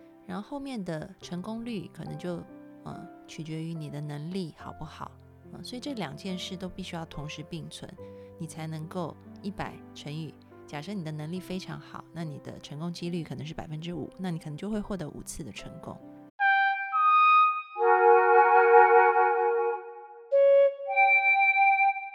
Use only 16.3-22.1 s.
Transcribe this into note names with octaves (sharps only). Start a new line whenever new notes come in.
G5
D#6
F#4 A#4 G#5
C#5
G5